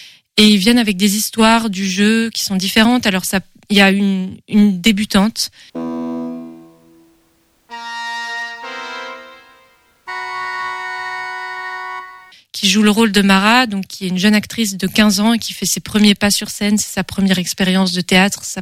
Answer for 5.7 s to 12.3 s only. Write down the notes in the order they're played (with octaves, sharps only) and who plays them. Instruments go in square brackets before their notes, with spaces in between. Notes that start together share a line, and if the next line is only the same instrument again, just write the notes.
[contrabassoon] E2
[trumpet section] A#3 A#5
B3 C4 E4 A#4 C5
[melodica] F#4 A#5 B5 C#6